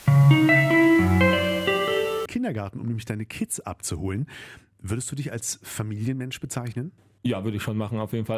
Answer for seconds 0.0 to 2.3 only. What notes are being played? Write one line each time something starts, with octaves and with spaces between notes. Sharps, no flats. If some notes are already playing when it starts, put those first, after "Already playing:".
C#3
D#4
E5
E4
F#2
C5
D5
G4
A4